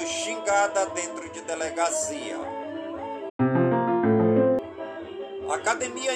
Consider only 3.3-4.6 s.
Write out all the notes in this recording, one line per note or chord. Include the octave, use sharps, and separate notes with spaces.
C3
F3
A#3
F4
A2
F3
C4